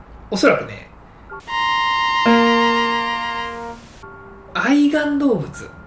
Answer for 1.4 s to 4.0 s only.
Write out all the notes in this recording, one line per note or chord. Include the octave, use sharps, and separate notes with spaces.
A#5 C6
A#3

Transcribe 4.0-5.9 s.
愛玩動物、